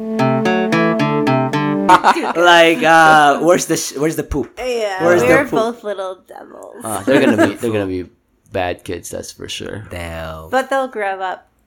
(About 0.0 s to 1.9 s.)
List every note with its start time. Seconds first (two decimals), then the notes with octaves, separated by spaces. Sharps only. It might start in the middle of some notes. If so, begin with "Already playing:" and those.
Already playing: A3
0.19 C3
0.45 F#3
0.72 E3
0.99 D3
1.27 C3
1.53 D3 G3